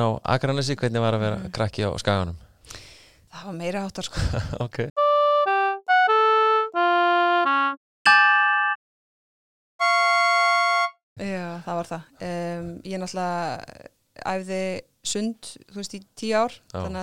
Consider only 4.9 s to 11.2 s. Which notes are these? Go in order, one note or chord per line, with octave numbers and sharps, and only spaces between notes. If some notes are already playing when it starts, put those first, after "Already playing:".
D5
G4
F#5
A4
F4
C#4
G#5 D6 G6 A6 E7 F#7
F5 C#6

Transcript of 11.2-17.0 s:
Já, það var það um, Ég náttúrulega æfði sund, þú veist, í tíu ár Já. þannig að